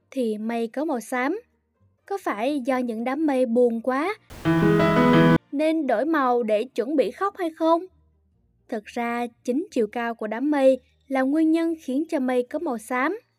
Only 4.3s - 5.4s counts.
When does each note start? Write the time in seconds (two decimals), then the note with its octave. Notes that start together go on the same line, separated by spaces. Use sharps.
4.45 E3
4.62 G#3
4.79 E4
4.96 B3
5.13 E3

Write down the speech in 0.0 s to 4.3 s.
thì mây có màu xám? Có phải do những đám mây buồn quá